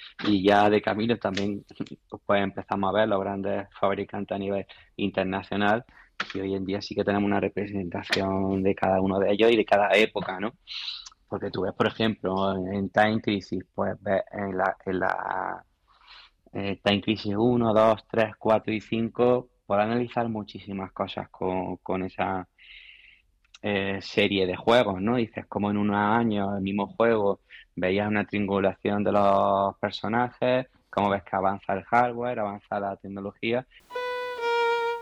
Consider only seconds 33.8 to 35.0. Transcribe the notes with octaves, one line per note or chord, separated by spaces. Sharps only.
B4
A#4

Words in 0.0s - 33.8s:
y ya de camino también pues empezamos a ver los grandes fabricantes a nivel internacional y hoy en día sí que tenemos una representación de cada uno de ellos y de cada época, ¿no? Porque tú ves, por ejemplo, en Time Crisis, pues ves en la, en la eh, Time Crisis 1, 2, 3, 4 y 5, puedes analizar muchísimas cosas con, con esa eh, serie de juegos, ¿no? Dices, como en unos años, el mismo juego, veías una triangulación de los personajes, cómo ves que avanza el hardware, avanza la tecnología